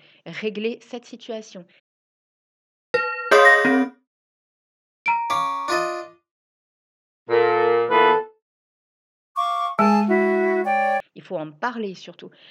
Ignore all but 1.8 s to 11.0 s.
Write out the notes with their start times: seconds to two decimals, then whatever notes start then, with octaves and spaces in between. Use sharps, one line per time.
2.94 B4
3.31 G#4 C#5 D#5 F5 C6 D#6
3.45 A#6
3.65 C4
5.06 A#5 D7
5.30 C#4 F5 D6
5.68 D4 F4 D#5
7.29 A#2 A4
7.90 A#2 E3 B3 A4 B4
9.37 F5 C#6 D6
9.79 G#3 G#4 G#5 A5
10.08 E4 F#4
10.64 C#5 D5 G5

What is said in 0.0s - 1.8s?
régler cette situation,